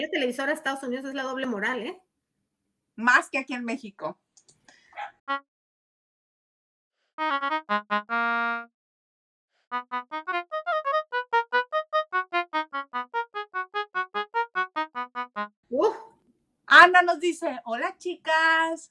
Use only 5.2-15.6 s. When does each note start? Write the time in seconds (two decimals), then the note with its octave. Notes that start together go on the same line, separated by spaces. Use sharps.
5.29 C#4
7.19 D#4
7.30 C#4
7.42 C#4
7.50 D#4
7.70 G#3
7.91 G#3
8.11 A#3
9.72 B3
9.92 B3
10.12 D#4
10.28 F#4
10.32 F4
10.53 D#5
10.67 F5
10.72 D#5
10.85 C#5
10.93 D#5
11.13 B4
11.33 A#4
11.53 B4
11.73 D#5
11.94 D#5
12.13 F#4
12.33 F4
12.54 D#4
12.74 C#4
12.94 B3
13.14 A#4
13.35 G#4
13.55 F#4
13.75 G#4
13.95 F#4
14.15 G#4
14.35 A#4
14.56 F#4
14.76 D#4
14.96 B3
15.16 B3
15.36 G#3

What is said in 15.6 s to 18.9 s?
Ana nos dice, hola chicas,